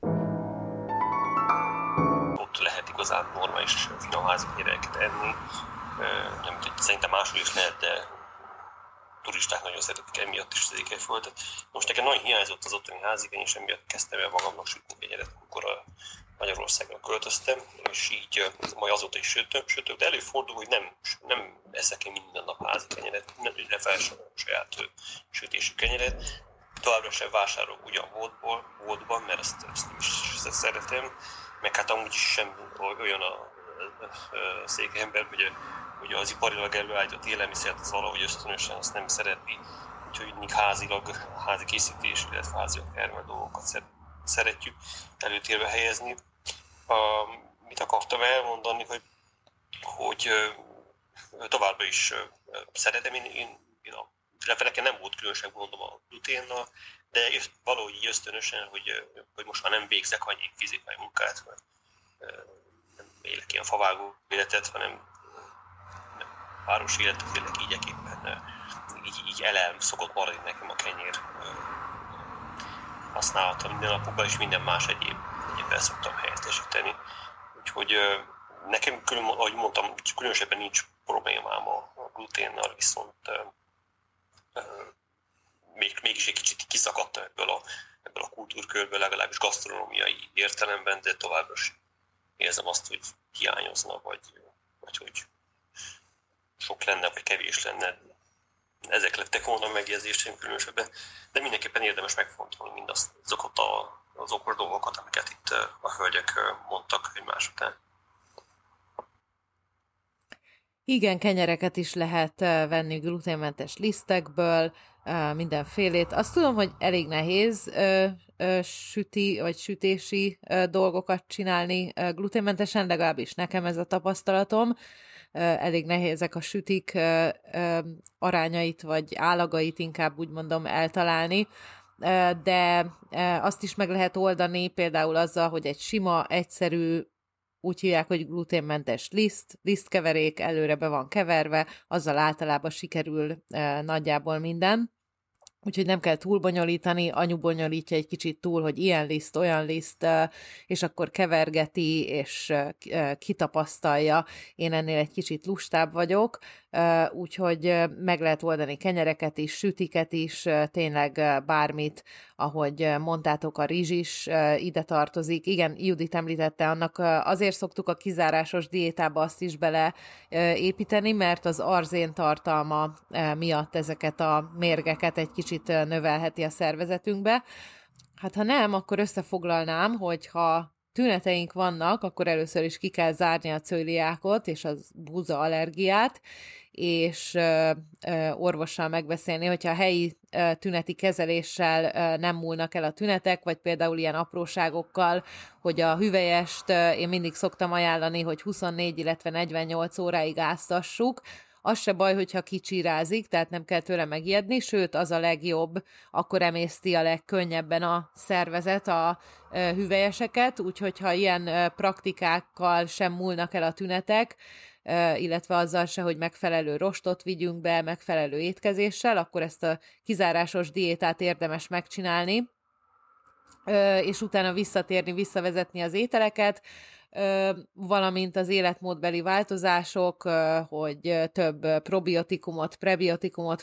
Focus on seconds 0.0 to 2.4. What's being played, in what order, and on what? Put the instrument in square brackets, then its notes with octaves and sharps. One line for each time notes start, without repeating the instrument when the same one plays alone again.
[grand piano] A1 G#2 E3
A5
B5
C#6
C#6
E6
D6
D2 C#3 E3 C#6